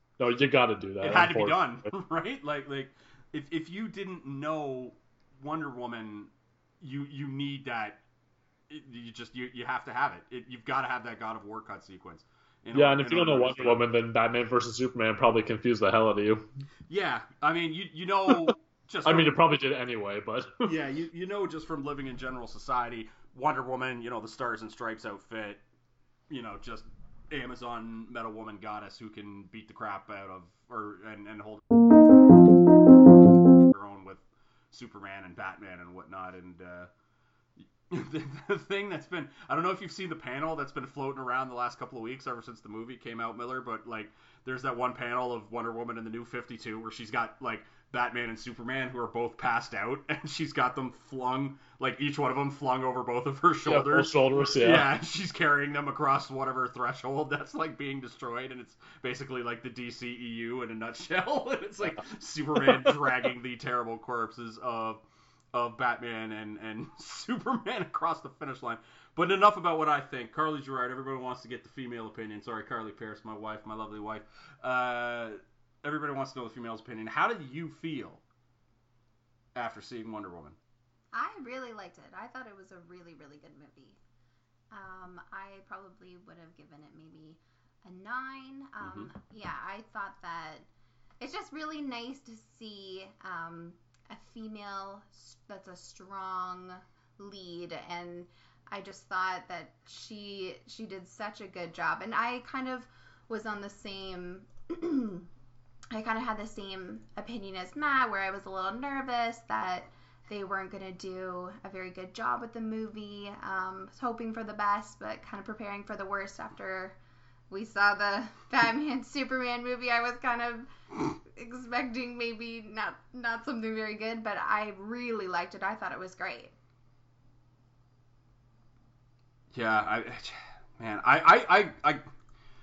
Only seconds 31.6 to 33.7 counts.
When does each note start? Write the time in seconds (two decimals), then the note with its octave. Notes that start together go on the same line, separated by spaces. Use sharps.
31.71 A#3
31.90 D#4
32.09 C4
32.29 F3
32.48 F3
32.67 D#4
32.87 C4
33.06 F3
33.25 F3
33.45 C4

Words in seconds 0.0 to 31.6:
No, you got to do that. it had to be done, right? Like like if if you didn't know Wonder Woman, you you need that. You just you, you have to have it. it you've got to have that God of War cut sequence. Yeah, and if you don't know Wonder. Woman, then Batman versus Superman probably confused the hell out of you. yeah, I mean you you know just I mean, from- it probably did anyway, but yeah, you you know just from living in general society, Wonder Woman, you know the Stars and Stripes outfit, you know just Amazon Metal Woman goddess who can beat the crap out of or and, and hold